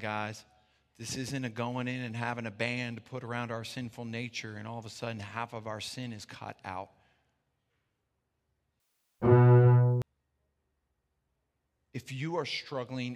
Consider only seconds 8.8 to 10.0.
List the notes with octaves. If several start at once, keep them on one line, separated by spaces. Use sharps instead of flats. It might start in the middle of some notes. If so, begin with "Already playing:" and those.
B2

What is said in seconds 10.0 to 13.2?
If you are struggling